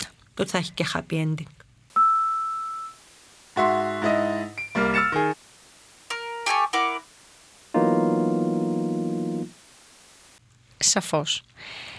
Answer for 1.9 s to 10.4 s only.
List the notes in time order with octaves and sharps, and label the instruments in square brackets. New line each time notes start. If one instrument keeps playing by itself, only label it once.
[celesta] E6
[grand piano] G#2 F#4 E5 C6
G#2 E4 D#5
D7
C2 G3 A#3 F6
E6 F6 A6 C#7 E7
D#3 G#4
[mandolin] A#4
G4 A4 G#5 C#6
E4 A#4 F#5 D6
[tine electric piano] E3 F#3 A#3 B3 D#4 F4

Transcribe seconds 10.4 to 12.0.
Σαφώς.